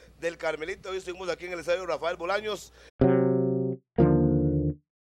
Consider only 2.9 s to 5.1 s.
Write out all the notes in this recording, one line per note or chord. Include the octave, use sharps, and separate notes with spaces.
C3 F#3
D#2 D3 F3 A#3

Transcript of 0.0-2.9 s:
del Carmelito. Hoy estuvimos aquí en el estadio Rafael Bolaños,